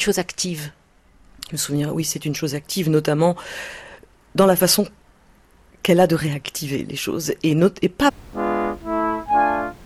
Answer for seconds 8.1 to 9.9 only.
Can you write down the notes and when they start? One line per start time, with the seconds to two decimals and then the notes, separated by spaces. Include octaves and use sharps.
8.33 G#3 B3 D4 F4
8.81 A3 E4
9.28 A3 D4 F4 G#5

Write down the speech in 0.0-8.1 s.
chose active. Le souvenir, oui, c'est une chose active, notamment dans la façon qu'elle a de réactiver les choses et, pas